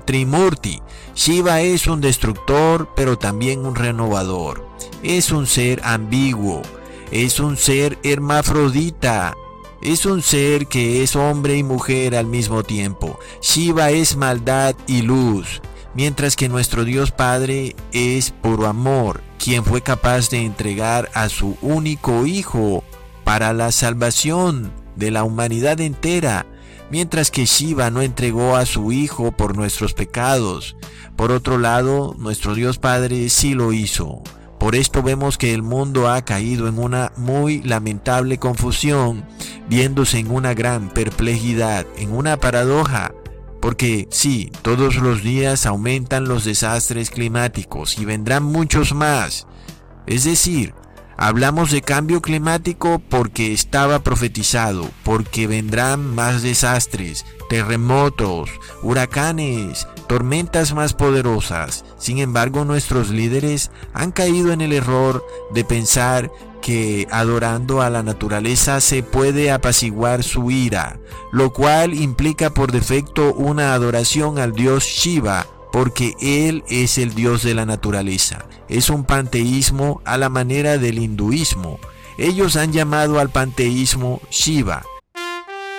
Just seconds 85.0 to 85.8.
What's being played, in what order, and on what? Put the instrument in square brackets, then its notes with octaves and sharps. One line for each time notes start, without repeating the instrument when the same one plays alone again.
[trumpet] F4
G4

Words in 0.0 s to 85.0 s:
Trimurti. Shiva es un destructor, pero también un renovador. Es un ser ambiguo, es un ser hermafrodita, es un ser que es hombre y mujer al mismo tiempo. Shiva es maldad y luz, mientras que nuestro Dios Padre es puro amor, quien fue capaz de entregar a su único Hijo para la salvación de la humanidad entera, mientras que Shiva no entregó a su Hijo por nuestros pecados. Por otro lado, nuestro Dios Padre sí lo hizo. Por esto vemos que el mundo ha caído en una muy lamentable confusión, viéndose en una gran perplejidad, en una paradoja, porque sí, todos los días aumentan los desastres climáticos y vendrán muchos más. Es decir, Hablamos de cambio climático porque estaba profetizado, porque vendrán más desastres, terremotos, huracanes, tormentas más poderosas. Sin embargo, nuestros líderes han caído en el error de pensar que adorando a la naturaleza se puede apaciguar su ira, lo cual implica por defecto una adoración al dios Shiva porque Él es el Dios de la naturaleza. Es un panteísmo a la manera del hinduismo. Ellos han llamado al panteísmo Shiva